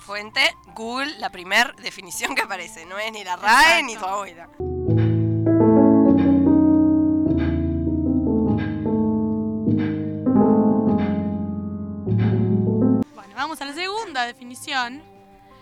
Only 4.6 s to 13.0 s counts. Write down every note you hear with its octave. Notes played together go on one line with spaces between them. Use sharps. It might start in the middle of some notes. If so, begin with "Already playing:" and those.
Already playing: E2 C3 D#3 F#4 G#4
A2 E3
E4
A3
C#4
F#2 D#3 C#4
C#4
D#4
E2 C#3 E3 E4
D#4
C4
A3
G#2 D#3 G#3
A3
G#2 D#3
C4
G#3
A3
G#3
F#2 E3 G#3
A2 E3 F#3
G#3
F#3
G#3
G#3
A3
C4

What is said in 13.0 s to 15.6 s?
Bueno, vamos a la segunda definición.